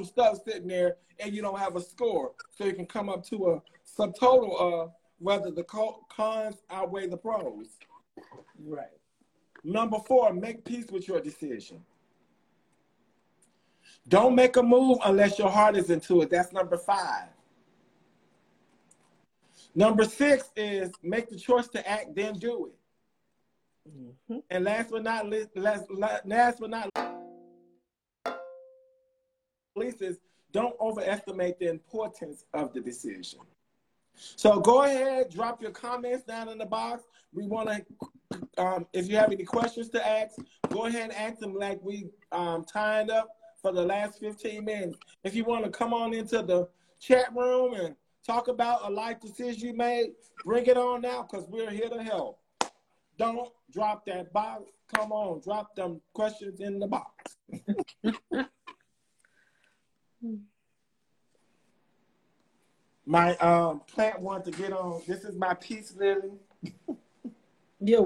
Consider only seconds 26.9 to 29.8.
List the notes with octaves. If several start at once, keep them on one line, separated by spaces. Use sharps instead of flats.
F3 B3 D4
C5 F5